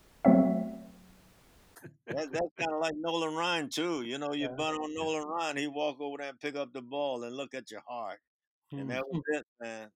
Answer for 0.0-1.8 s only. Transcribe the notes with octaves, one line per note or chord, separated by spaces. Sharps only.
F#3 A3 B3 C4 C#5 E5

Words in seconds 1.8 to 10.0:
that, that's kind of like Nolan Ryan too. You know, you yeah. bunt on Nolan Ryan, he walk over there and pick up the ball and look at your heart, and hmm. that was it, man.